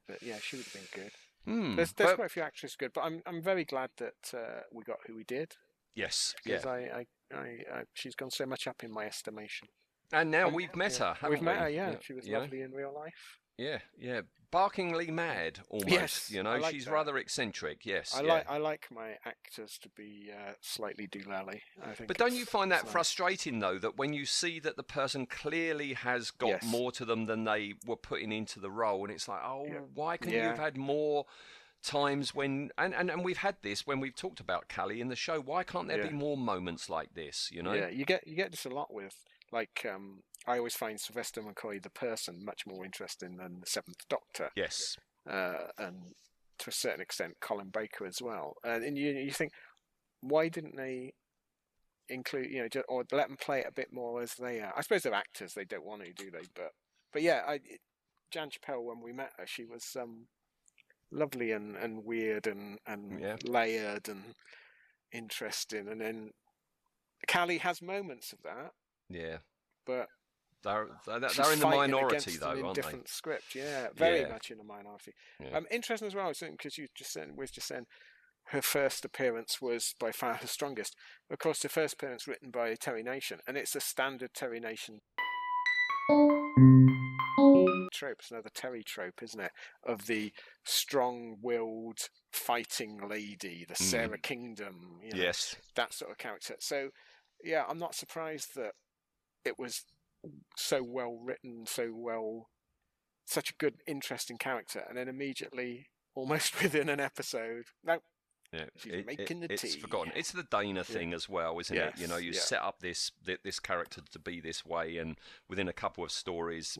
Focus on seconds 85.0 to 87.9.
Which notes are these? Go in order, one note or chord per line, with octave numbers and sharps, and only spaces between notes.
B5
B6
C#6
D4
C6
C3
C6
C6
C#4
F#3
D#6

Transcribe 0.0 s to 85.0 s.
But yeah, she would have been good. Hmm. There's, there's but- quite a few actresses good, but I'm I'm very glad that uh, we got who we did yes. Yeah. because I, I, I, I she's gone so much up in my estimation. And now we've met yeah. her, haven't We've met her. Yeah, she was yeah. lovely in real life. Yeah, yeah, barkingly mad almost. Yes, you know, like she's that. rather eccentric. Yes, I yeah. like I like my actors to be uh, slightly doolally. I think. But don't you find that nice. frustrating though that when you see that the person clearly has got Yes. more to them than they were putting into the role, and it's like, oh, Yeah. why couldn't you have had more? Times when and, and, and we've had this when we've talked about Cally in the show. Why can't there Yeah. be more moments like this? You know? Yeah, you get you get this a lot with like um, I always find Sylvester McCoy the person much more interesting than the Seventh Doctor, Yes. uh, and to a certain extent Colin Baker as well. And, and you you think why didn't they include you know or let them play it a bit more as they are? I suppose they're actors; they don't want to, do they? But but yeah, I, Jan Chappell when we met her, she was um, lovely and, and weird and and Yeah. layered and interesting, and then. Cally has moments of that, Yeah. but They're they're, they're in the minority though, in aren't different script. Yeah, very Yeah. much in a minority. Yeah. Um, interesting as well, because you just said, was just saying, her first appearance was by far her strongest. Of course, the first appearance written by Terry Nation, and it's a standard Terry Nation